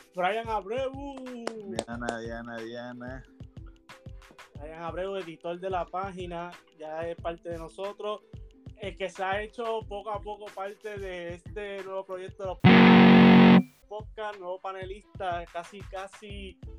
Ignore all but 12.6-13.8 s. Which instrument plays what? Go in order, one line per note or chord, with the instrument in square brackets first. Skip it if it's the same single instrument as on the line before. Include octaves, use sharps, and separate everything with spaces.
[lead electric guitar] F#3 A#3